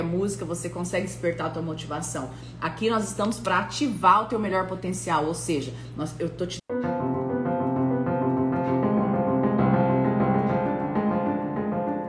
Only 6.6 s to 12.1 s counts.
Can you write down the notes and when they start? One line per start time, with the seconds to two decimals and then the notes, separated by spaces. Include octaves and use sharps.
6.70 B3
6.84 F3
7.00 C3
7.14 C3
7.29 B3
7.45 F3
7.60 C3
7.76 C3
7.90 B3
8.06 F3
8.21 C3
8.37 C3
8.52 F3
8.67 C3
8.83 G#3
8.97 C2
9.13 F3
9.27 C3
9.43 G#3
9.58 C2
9.73 F3
9.89 C3
10.05 G#3
10.20 C2
10.34 G#3
10.49 F3
10.66 D4
10.81 D3
10.95 G#3
11.10 F3
11.26 D4
11.42 D3
11.56 G#3
11.72 F3
11.87 D4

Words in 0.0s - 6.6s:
música você consegue despertar a tua motivação. Aqui nós estamos para ativar o teu melhor potencial, ou seja, nós, eu tô te